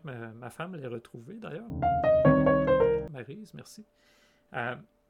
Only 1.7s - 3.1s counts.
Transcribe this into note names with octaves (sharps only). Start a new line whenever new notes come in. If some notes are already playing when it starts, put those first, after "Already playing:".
Already playing: F1 D#2 C#3
F5
D#5
C2 C3 D#3 C#5
C#5
C5
A#4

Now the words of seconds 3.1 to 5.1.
Marise, merci. Euh,